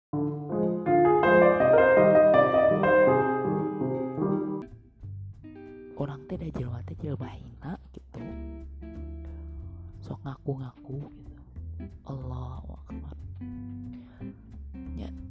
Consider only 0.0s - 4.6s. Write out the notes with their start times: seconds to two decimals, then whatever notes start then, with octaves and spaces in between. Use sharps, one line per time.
0.13 D3
0.49 F3 G#3
0.86 D3 F4
1.05 G#4
1.23 F3 G#3 C5
1.42 D5
1.60 C3 D#5
1.73 A#4
1.78 C5
1.97 D#3 G3 D#5
2.15 D#5
2.34 C3 D5
2.54 D#5
2.58 D5
2.71 D#3 G3
2.83 C5
3.07 C3 G#4
3.45 D#3 G3
3.81 C3
4.17 D#3 G3